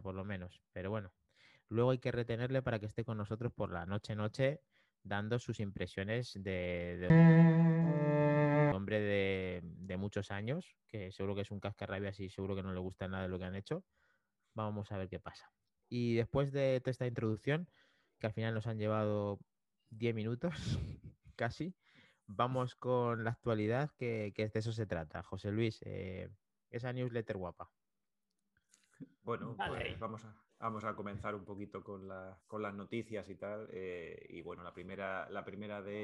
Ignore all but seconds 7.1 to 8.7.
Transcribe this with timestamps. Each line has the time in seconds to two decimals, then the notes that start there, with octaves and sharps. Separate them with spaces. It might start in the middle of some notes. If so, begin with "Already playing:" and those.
Already playing: E3
7.86 D3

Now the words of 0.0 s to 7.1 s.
por lo menos. Pero bueno, luego hay que retenerle para que esté con nosotros por la noche noche dando sus impresiones de,